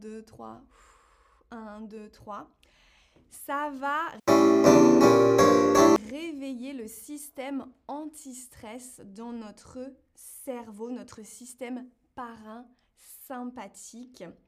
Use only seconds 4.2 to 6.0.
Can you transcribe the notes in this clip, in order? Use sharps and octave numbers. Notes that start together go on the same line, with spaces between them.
A2 G3 C#4
E2 C#3 G3 D4
A#2 G3 C#4
G2 F3 A#3 C#5
A2 G3 D4 C#5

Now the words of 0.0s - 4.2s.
2, 3. 1, 2, 3. Ça va